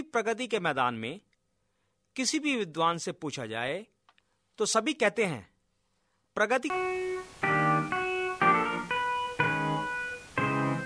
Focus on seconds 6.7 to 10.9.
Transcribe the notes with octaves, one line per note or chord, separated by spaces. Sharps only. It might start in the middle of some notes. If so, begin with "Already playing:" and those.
Already playing: F#4
D#3 G3 A#3 D4 G4
F#4
F3 A#3 D4 G4
A4
A#4
B4
D#3 G#3 C#4 B4
C#3 E3 G#3 C4 C5